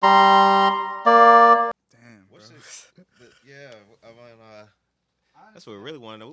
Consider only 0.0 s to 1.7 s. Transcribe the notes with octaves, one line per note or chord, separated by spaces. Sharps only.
G3 A#5 C6
A#3 D5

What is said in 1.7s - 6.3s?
Damn, What's bro. it? The, yeah, I mean, uh, that's what we really want to know.